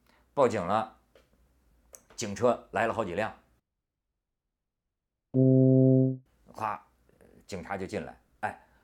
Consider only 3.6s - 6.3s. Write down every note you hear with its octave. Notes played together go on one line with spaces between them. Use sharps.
C3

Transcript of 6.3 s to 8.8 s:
哗，警察就进来。哎，